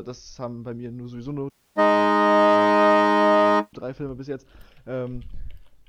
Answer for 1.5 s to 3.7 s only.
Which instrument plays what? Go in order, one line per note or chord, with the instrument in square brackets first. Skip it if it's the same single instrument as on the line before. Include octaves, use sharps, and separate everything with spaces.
[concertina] G#3 D#4 D#5